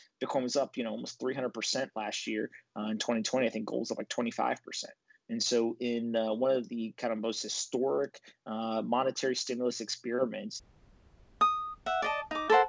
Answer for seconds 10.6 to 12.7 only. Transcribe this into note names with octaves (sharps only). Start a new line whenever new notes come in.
D#6
E5 F#5
D5 D#5 A5
D#4 D6
A4 A#4 C5 F#5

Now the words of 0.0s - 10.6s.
Bitcoin was up, you know, almost 300% last year. Uh, in 2020, I think gold's up like 25%. And so, in uh, one of the kind of most historic uh, monetary stimulus experiments,